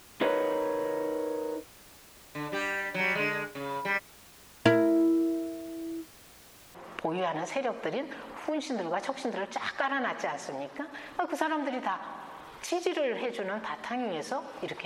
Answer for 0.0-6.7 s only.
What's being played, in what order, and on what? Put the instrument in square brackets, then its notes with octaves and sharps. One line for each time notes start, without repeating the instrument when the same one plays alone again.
[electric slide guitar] D#4 A#4 B4 C#5 D#5
[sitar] D3
G3 G4
F#3 G3
D3 G#3
C#3
G3
[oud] E4 A#4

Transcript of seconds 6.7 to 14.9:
보유하는 세력들인 훈신들과 척신들을 쫙 깔아놨지 않습니까? 그 사람들이 다 지지를 해주는 바탕 위에서 이렇게